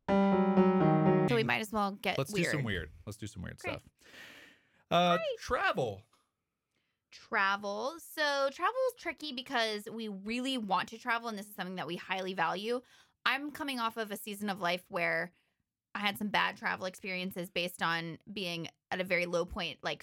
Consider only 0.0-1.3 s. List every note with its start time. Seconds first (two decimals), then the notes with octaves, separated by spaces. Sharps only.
0.08 G3
0.32 F#3
0.57 F#3
0.80 D#3
1.06 F#3